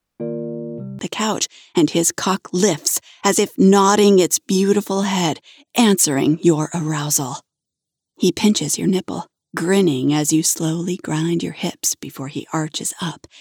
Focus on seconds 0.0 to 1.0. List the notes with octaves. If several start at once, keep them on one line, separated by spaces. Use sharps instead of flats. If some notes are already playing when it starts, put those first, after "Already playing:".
D#3 A#3 F4 A#4 D5
C3 G3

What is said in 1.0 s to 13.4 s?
the couch, and his cock lifts as if nodding its beautiful head, answering your arousal. He pinches your nipple, grinning as you slowly grind your hips before he arches up